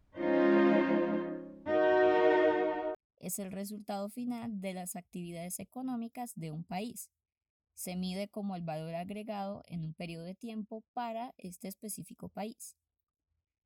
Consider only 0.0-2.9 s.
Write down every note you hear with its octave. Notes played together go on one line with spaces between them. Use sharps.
F3 G#3 C#4 D#4 F4 C5
D#4 F#4 A#4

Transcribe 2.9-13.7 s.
es el resultado final de las actividades económicas de un país. Se mide como el valor agregado en un periodo de tiempo para este específico país.